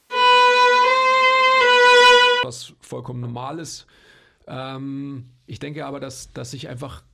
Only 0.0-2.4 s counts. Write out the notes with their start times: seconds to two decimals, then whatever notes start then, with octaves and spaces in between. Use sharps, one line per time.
0.14 B4
0.87 C5
1.61 B4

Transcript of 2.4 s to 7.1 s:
was vollkommen normal ist. Ähm, ich denke aber, dass, dass sich einfach